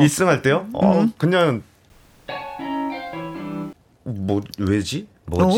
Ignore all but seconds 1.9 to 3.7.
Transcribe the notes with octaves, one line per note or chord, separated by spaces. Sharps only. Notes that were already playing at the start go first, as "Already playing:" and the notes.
C#5 F#5 G#5 A5 C#6
C#4 E4 C#5 D#5 A#5
C5 F5 G5
E3 E4 C#5
E3 G3 D4 F4